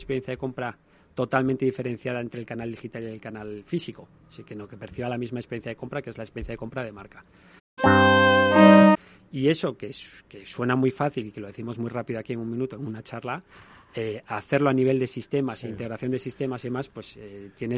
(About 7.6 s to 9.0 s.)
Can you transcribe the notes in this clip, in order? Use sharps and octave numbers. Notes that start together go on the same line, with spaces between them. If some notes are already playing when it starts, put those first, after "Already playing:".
G2 C4 C5
G3 D#4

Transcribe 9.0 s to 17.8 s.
Y eso, que, es, que suena muy fácil y que lo decimos muy rápido aquí en un minuto, en una charla, eh, hacerlo a nivel de sistemas, e integración de sistemas y demás, pues eh, tiene